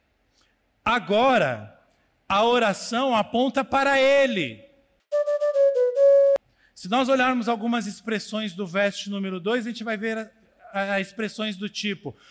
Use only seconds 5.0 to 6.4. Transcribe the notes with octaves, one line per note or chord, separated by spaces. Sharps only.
D5
D5
D5
C#5
B4
C#5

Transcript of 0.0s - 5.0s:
Agora, a oração aponta para ele.